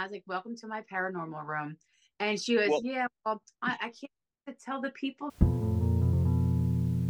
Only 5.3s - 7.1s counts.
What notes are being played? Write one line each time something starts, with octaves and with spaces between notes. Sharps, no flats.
F2 B2
A2
A#2
B2
C3
B2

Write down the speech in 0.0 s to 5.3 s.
i was like welcome to my paranormal room. And she was Well- yeah well I, I can't tell the people